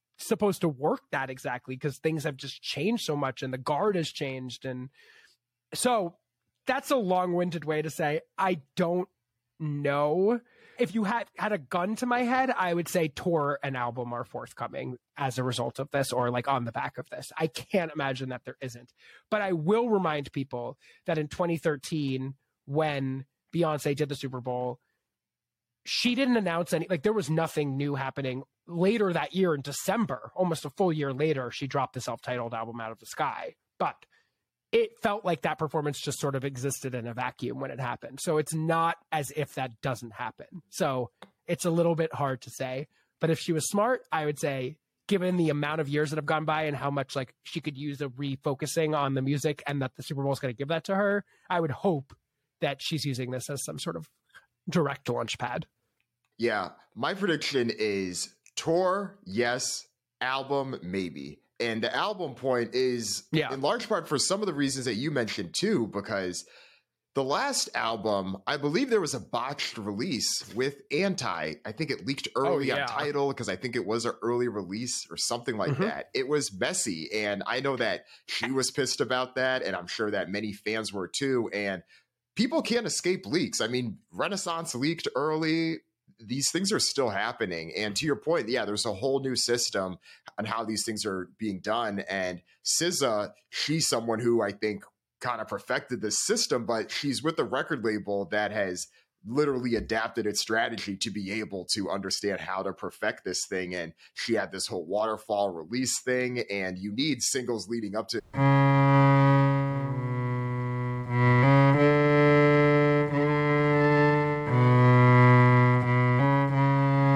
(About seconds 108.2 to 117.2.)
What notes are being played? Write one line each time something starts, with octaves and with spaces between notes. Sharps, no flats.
C#3
B2
B2
C#3
D3
D3
B2
B2
C#3
C#3